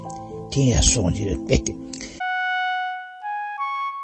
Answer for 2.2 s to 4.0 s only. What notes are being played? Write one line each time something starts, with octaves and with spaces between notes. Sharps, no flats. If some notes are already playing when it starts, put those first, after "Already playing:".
Already playing: F#5
G#5
C#6